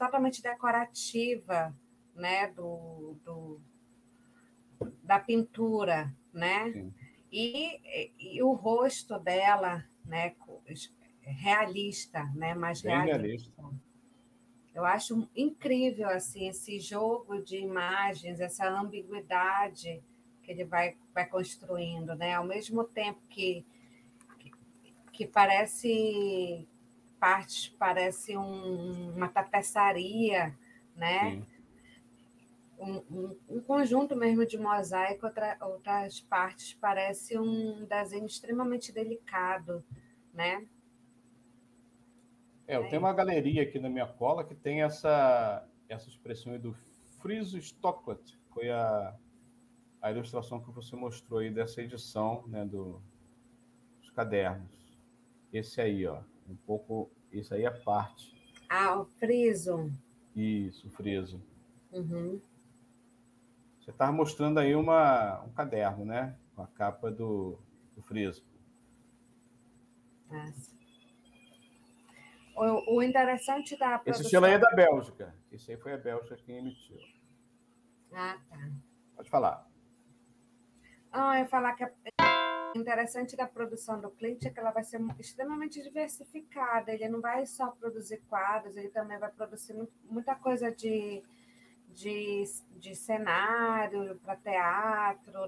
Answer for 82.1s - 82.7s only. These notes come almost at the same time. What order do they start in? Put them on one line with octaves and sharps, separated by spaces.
E4 C5 F5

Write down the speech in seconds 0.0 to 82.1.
totalmente decorativa, né? Do, do da pintura, né? E, e o rosto dela, né? Realista, né? Mais realista. realista. Eu acho incrível assim esse jogo de imagens, essa ambiguidade que ele vai, vai construindo, né? Ao mesmo tempo que, que, que parece partes parece um, uma tapeçaria, né? Um, um, um, conjunto mesmo de mosaico, outra, outras partes parece um desenho extremamente delicado, né? É, eu tenho uma galeria aqui na minha cola que tem essa, essa expressão aí do friso Stockwart, foi a, a ilustração que você mostrou aí dessa edição né, do, dos cadernos. Esse aí, ó, um pouco, isso aí é parte. Ah, o friso. Isso, o friso. Uhum. Você estava mostrando aí uma, um caderno, né? Com a capa do, do friso. Nossa. O, o interessante da produção... Esse selo aí é da Bélgica. Esse aí foi a Bélgica quem emitiu. Ah, tá. Pode falar. Ah, eu ia falar que é